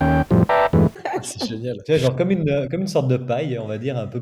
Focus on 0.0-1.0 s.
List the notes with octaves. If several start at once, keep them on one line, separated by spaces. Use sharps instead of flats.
D#2 C#4 G5
F2 A2 F3 G3
B4 D5 E5 G5 A5 A#5
E2 G2 E3 G#3 A3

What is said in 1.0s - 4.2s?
c'est génial. tu vois, genre comme une, comme une sorte de paille, on va dire, un peu